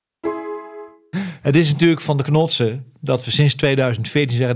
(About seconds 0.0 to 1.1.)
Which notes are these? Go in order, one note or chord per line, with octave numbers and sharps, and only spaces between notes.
E4 G#4 C6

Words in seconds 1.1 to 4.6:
Het is natuurlijk van de knotsen dat we sinds 2014 zeggen...